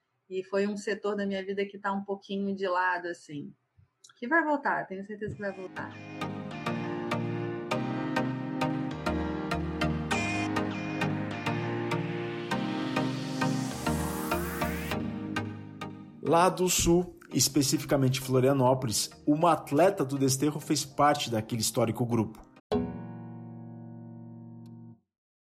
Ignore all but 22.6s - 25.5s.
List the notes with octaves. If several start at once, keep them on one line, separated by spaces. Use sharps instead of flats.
E2 A#2 E3 F#3